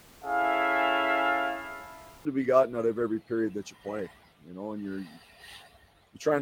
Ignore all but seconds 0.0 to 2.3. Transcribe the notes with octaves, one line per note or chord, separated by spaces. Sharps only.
C#4 E4 G#4 A4 E5 F5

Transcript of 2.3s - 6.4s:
to be gotten out of every period that you play. You know, and you're you're trying